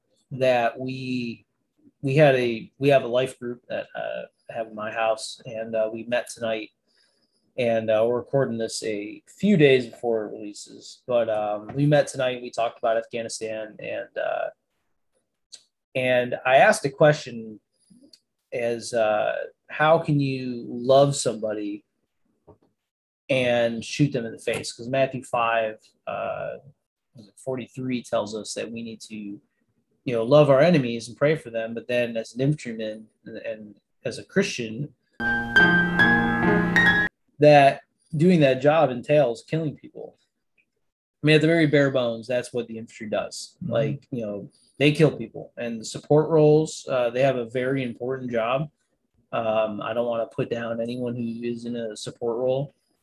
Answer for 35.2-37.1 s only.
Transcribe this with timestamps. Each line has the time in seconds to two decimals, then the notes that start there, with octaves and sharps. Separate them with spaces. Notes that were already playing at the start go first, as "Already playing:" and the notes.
Already playing: A#2 G6
35.56 F3 G#3 G6
35.99 A#2 G#6
36.43 F3 G#3
36.76 A#6
36.86 G#6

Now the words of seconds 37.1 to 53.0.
that doing that job entails killing people. I mean at the very bare bones that's what the infantry does. Mhm. like you know they kill people. And the support roles uh, they have a very important job. Um, i don't want to put down anyone who is in a support role.